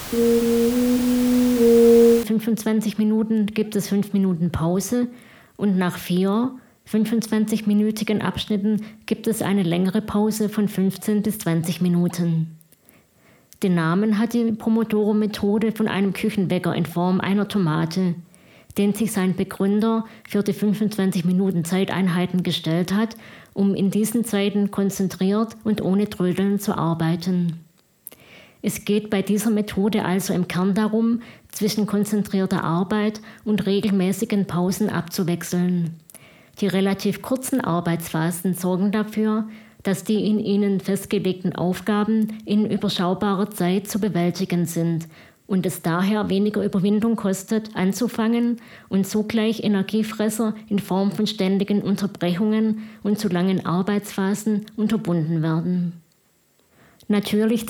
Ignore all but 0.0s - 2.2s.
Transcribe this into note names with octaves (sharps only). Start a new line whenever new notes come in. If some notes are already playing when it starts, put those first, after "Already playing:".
A#3
A#3
B3
B3
A#3